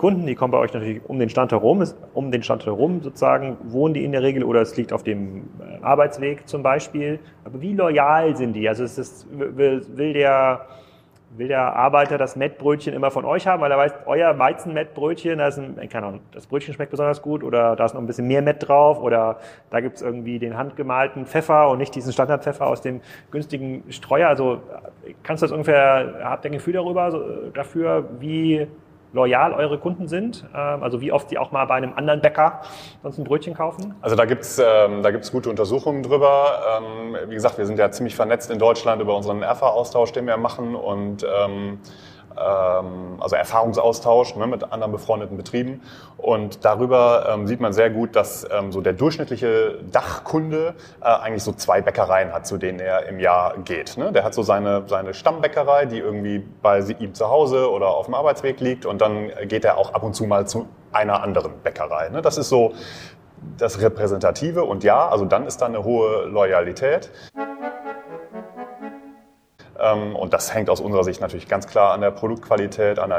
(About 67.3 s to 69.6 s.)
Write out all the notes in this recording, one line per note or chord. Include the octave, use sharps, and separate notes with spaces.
A3 C#4
B3 D4
A3 C#4
E3 G#3
F#3 A3
G#3 B3
A3 C#4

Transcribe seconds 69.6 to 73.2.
Ähm, und das hängt aus unserer Sicht natürlich ganz klar an der Produktqualität, an der